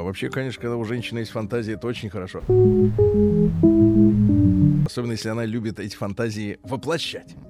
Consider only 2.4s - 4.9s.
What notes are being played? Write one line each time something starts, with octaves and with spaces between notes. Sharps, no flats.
A2 F#4
G#3
A2
F#2 G#4
G#3
E3
F#2
G#3 E4
A2
G#3
A2
F#2 D4
F#3
D3